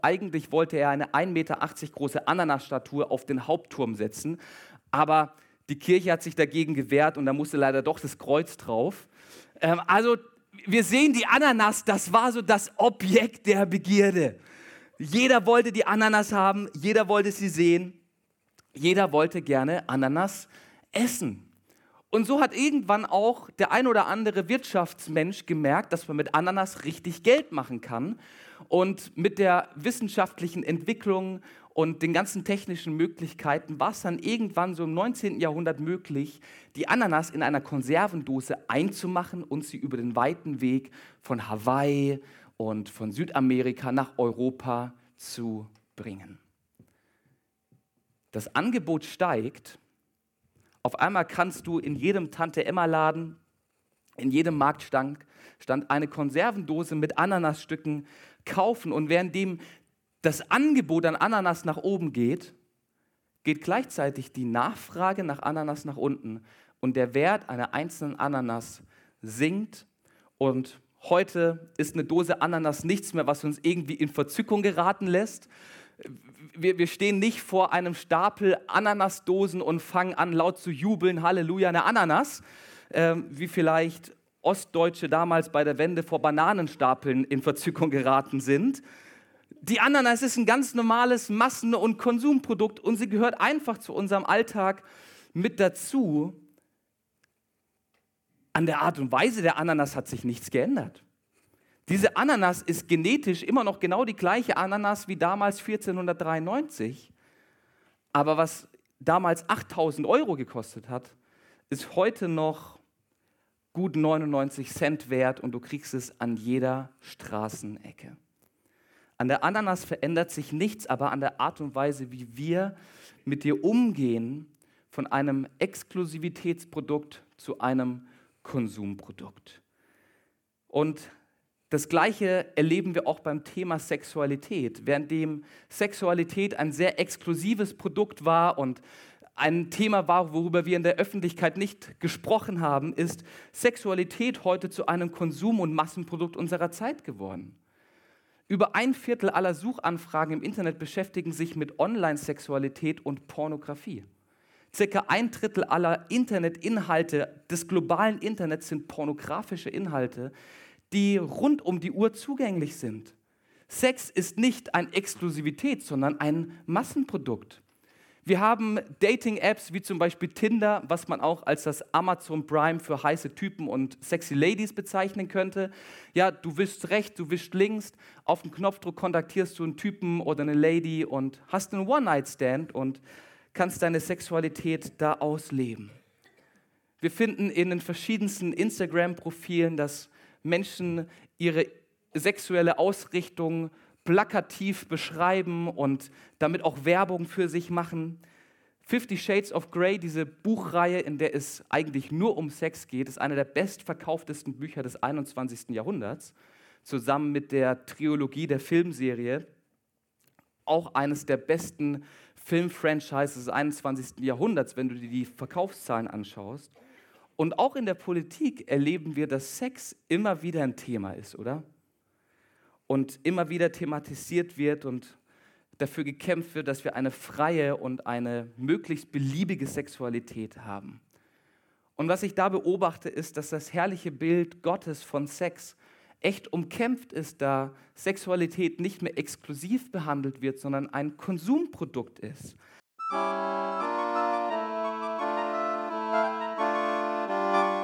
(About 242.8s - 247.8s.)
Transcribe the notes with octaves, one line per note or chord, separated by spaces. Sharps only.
E6
G3 C#4 E4 D6
E6
A#3 D4 F4 D6
C#6
E6
D6
A3 E4 A#5
C#6
D6
A3 D4 F4 C#6
A#5
E5
A3 E4
F5
G5
A#5
A3 D4 F4 C#6
C#6
G3 D4 F4
D6
C#6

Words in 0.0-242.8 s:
Eigentlich wollte er eine 1,80 Meter große Ananasstatue auf den Hauptturm setzen, aber die Kirche hat sich dagegen gewehrt und da musste leider doch das Kreuz drauf. Ähm, also wir sehen die Ananas, das war so das Objekt der Begierde. Jeder wollte die Ananas haben, jeder wollte sie sehen, jeder wollte gerne Ananas essen. Und so hat irgendwann auch der ein oder andere Wirtschaftsmensch gemerkt, dass man mit Ananas richtig Geld machen kann. Und mit der wissenschaftlichen Entwicklung und den ganzen technischen Möglichkeiten war es dann irgendwann so im 19. Jahrhundert möglich, die Ananas in einer Konservendose einzumachen und sie über den weiten Weg von Hawaii und von Südamerika nach Europa zu bringen. Das Angebot steigt auf einmal kannst du in jedem Tante-Emma-Laden, in jedem Marktstand stand eine Konservendose mit Ananasstücken kaufen. Und währenddem das Angebot an Ananas nach oben geht, geht gleichzeitig die Nachfrage nach Ananas nach unten. Und der Wert einer einzelnen Ananas sinkt. Und heute ist eine Dose Ananas nichts mehr, was uns irgendwie in Verzückung geraten lässt, wir, wir stehen nicht vor einem Stapel Ananasdosen und fangen an laut zu jubeln, Halleluja, eine Ananas, äh, wie vielleicht Ostdeutsche damals bei der Wende vor Bananenstapeln in Verzückung geraten sind. Die Ananas ist ein ganz normales Massen- und Konsumprodukt und sie gehört einfach zu unserem Alltag mit dazu. An der Art und Weise der Ananas hat sich nichts geändert. Diese Ananas ist genetisch immer noch genau die gleiche Ananas wie damals 1493. Aber was damals 8000 Euro gekostet hat, ist heute noch gut 99 Cent wert und du kriegst es an jeder Straßenecke. An der Ananas verändert sich nichts, aber an der Art und Weise, wie wir mit dir umgehen, von einem Exklusivitätsprodukt zu einem Konsumprodukt. Und das Gleiche erleben wir auch beim Thema Sexualität. Währenddem Sexualität ein sehr exklusives Produkt war und ein Thema war, worüber wir in der Öffentlichkeit nicht gesprochen haben, ist Sexualität heute zu einem Konsum- und Massenprodukt unserer Zeit geworden. Über ein Viertel aller Suchanfragen im Internet beschäftigen sich mit Online-Sexualität und Pornografie. Circa ein Drittel aller Internetinhalte des globalen Internets sind pornografische Inhalte, die rund um die Uhr zugänglich sind. Sex ist nicht ein Exklusivität, sondern ein Massenprodukt. Wir haben Dating-Apps wie zum Beispiel Tinder, was man auch als das Amazon Prime für heiße Typen und sexy Ladies bezeichnen könnte. Ja, du wischst rechts, du wischst links, auf den Knopfdruck kontaktierst du einen Typen oder eine Lady und hast einen One-Night-Stand und kannst deine Sexualität da ausleben. Wir finden in den verschiedensten Instagram-Profilen, dass Menschen ihre sexuelle Ausrichtung plakativ beschreiben und damit auch Werbung für sich machen. Fifty Shades of Grey, diese Buchreihe, in der es eigentlich nur um Sex geht, ist eine der bestverkauftesten Bücher des 21. Jahrhunderts, zusammen mit der Trilogie der Filmserie. Auch eines der besten Filmfranchises des 21. Jahrhunderts, wenn du dir die Verkaufszahlen anschaust. Und auch in der Politik erleben wir, dass Sex immer wieder ein Thema ist, oder? Und immer wieder thematisiert wird und dafür gekämpft wird, dass wir eine freie und eine möglichst beliebige Sexualität haben. Und was ich da beobachte, ist, dass das herrliche Bild Gottes von Sex echt umkämpft ist, da Sexualität nicht mehr exklusiv behandelt wird, sondern ein Konsumprodukt ist.